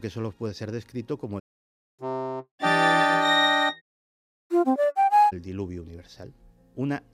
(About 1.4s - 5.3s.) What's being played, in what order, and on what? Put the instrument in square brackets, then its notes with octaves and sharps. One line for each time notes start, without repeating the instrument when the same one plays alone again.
[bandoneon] C3
[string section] E3 G4 A6 [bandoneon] D4 D#5 G5
[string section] A#6
[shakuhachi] F4
C4
D5
G5
G#5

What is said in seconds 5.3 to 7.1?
el diluvio universal. Una